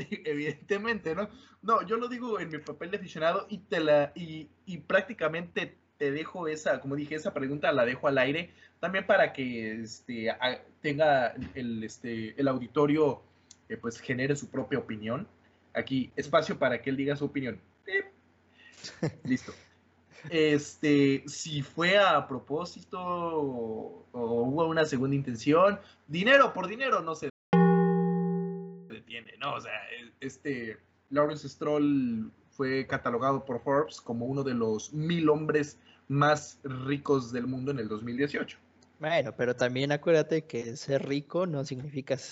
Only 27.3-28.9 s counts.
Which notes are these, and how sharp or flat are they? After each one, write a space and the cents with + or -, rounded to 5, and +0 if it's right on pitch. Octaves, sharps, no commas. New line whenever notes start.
F3 +0 G4 +0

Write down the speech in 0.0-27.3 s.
evidentemente, ¿no? No, yo lo digo en mi papel de aficionado y te la y, y prácticamente te dejo esa, como dije, esa pregunta la dejo al aire, también para que este, tenga el, este, el auditorio eh, pues genere su propia opinión. Aquí, espacio para que él diga su opinión. Listo. Este, si fue a propósito o, hubo una segunda intención, dinero por dinero no se